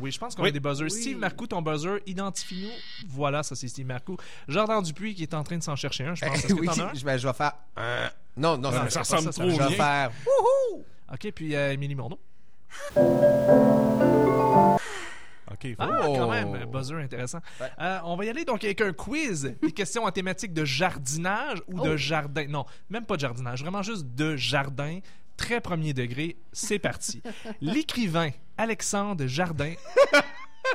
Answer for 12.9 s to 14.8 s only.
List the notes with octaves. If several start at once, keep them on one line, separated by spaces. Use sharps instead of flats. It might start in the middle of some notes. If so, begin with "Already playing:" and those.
D2 C3 F3 C4 D5
D5
D2 C3 A3 C4 D5
C3 F3 D4 C5
A4
G4
A5
D3 G3 D4 F4 A5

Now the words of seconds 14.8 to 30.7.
OK, faut- Ah, Oh. quand même, buzzer intéressant. Euh, on va y aller donc avec un quiz. Des questions en thématique de jardinage ou de Oh. jardin. Non, même pas de jardinage, vraiment juste de jardin. Très premier degré. C'est parti. L'écrivain Alexandre Jardin.